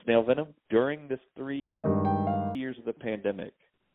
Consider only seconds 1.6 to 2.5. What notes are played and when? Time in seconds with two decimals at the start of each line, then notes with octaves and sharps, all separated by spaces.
1.84 G2 D#3 G#3 D#5
2.05 G5
2.27 F5